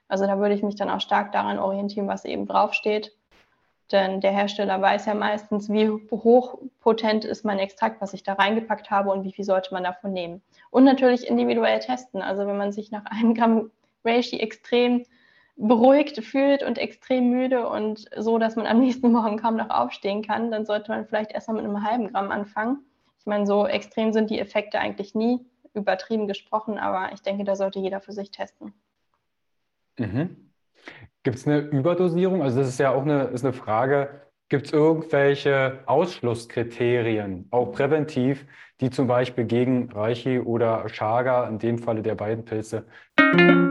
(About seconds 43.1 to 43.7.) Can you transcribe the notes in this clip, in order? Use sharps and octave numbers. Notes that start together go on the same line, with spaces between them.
C#4 D#4
F3
F4
C#4